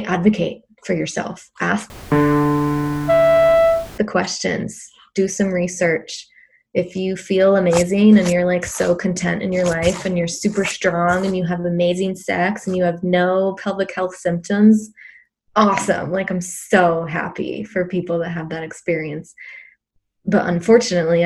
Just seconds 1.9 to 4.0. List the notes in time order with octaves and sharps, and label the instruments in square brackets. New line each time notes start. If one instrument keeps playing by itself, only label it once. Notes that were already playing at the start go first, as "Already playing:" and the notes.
[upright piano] D3
[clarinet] E5